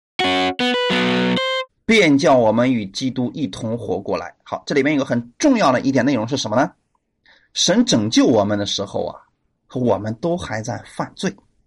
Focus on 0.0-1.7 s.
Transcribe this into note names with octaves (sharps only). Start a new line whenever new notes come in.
C#4 F#4
B3
B4
F#3 B3
C5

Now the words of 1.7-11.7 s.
便叫我们与基督一同活过来。好，这里面有个很重要的一点内容是什么呢？神拯救我们的时候啊，我们都还在犯罪，